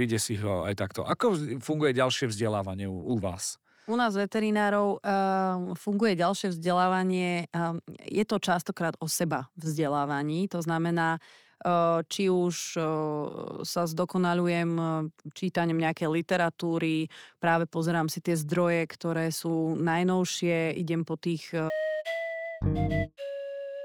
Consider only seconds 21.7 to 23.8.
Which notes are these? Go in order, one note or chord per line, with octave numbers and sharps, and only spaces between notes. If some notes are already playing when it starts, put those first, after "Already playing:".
Already playing: D#5
E5
G1 F#2 D#3
F5
E5
C#5